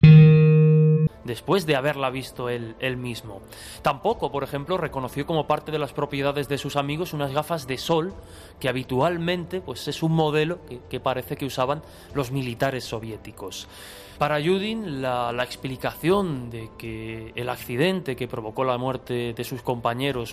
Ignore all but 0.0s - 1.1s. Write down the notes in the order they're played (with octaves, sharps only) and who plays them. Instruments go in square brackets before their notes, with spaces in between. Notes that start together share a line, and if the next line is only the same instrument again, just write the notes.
[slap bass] D#3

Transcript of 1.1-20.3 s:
después de haberla visto él, mismo. Tampoco, por ejemplo, reconoció como parte de las propiedades de sus amigos unas gafas de sol que habitualmente pues, es un modelo que, parece que usaban los militares soviéticos. Para Yudin, la, explicación de que el accidente que provocó la muerte de sus compañeros